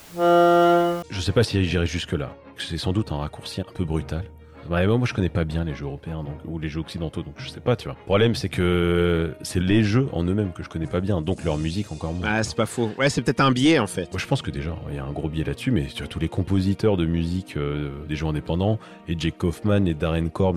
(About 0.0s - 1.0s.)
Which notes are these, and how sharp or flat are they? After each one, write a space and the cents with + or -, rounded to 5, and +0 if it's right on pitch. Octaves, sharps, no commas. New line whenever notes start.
F3 -20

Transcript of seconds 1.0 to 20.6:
Je sais pas si j'irai jusque là. C'est sans doute un raccourci un peu brutal. Ouais, moi, moi, je connais pas bien les jeux européens donc, ou les jeux occidentaux, donc je sais pas, tu vois. Le problème, c'est que c'est les jeux en eux-mêmes que je connais pas bien, donc leur musique encore moins. Ah, c'est pas faux. Ouais, c'est peut-être un biais en fait. Moi, je pense que déjà, il y a un gros biais là-dessus, mais tu vois, tous les compositeurs de musique euh, des jeux indépendants, et Jake Kaufman et Darren Korb,